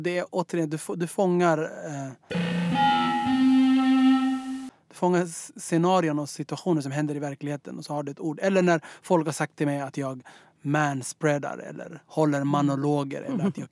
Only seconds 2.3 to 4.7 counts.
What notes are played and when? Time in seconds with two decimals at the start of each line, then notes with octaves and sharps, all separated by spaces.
2.32 F3 B4
2.72 B3 G#5
3.26 C4